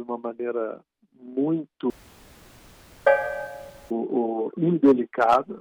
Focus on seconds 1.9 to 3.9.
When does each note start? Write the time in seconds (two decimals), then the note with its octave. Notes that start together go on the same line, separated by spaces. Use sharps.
3.06 C#5 D5 F5 G#5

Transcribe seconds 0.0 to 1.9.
uma maneira muito